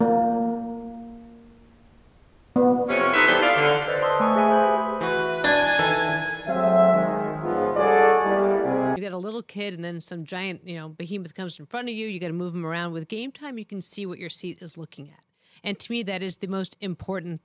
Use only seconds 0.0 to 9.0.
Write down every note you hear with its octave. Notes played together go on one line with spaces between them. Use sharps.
A#3
B3
F2 C3 C#4
D#4 G4 A4 B4 C5 E5
E3 G3 B3 G4 A4 C5
F4 A4 D5 F5
D3
B4 C5 D5 D#5 A6 B6
B4 C5 A5 C6 D#6 E6
A3 G#5 C#6 D#6
G#4 E5 G#5 B5
B4 C5 G#5 B5
G4 E5
E3 F#4 B4
D4 G#5 G#6
D#3 E3 A4
F#3 G#3 A3 C4 E5
D#3 G#3
G#2 C#3 F3 B3 F4
G3 C#4 F#4 G#4 A4 D5
G3 A#3 B3 D#4 E4
C3 G#4